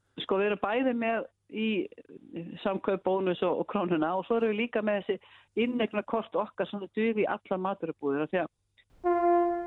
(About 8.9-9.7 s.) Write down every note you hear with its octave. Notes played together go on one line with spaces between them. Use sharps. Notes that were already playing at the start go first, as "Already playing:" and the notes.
F4